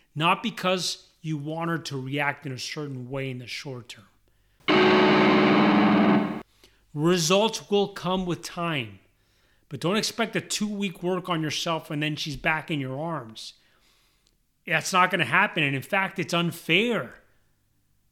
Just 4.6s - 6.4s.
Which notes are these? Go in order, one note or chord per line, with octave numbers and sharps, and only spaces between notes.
F#3 G#3 A3 D4 D#4 F#4